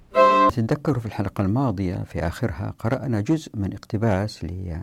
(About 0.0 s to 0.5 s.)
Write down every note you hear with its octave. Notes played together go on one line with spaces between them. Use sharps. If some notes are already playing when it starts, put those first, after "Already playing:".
G3 D4 C5 E5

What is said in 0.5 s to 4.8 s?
تتذكروا في الحلقة الماضية في آخرها قرأنا جزء من اقتباس